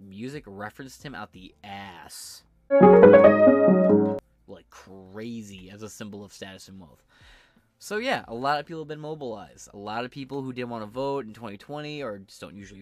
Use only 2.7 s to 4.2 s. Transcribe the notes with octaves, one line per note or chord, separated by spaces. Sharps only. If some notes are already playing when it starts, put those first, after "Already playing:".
Already playing: C#4 C#5
F#3 G#4
A#4
G#2 B4
C#5
G#2 D#5
C#4
F#3
G#2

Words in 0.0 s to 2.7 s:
Music referenced him out the ass.